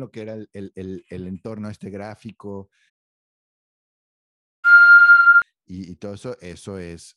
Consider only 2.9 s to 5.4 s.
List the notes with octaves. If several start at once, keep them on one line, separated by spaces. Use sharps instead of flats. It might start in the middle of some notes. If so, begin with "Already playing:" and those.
F6